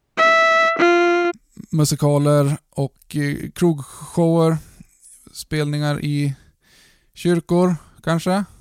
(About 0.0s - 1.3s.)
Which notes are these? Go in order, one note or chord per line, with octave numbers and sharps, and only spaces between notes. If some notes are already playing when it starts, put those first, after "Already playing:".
E5
F4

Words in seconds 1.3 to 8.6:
musikaler och eh, krogshower, spelningar i kyrkor kanske.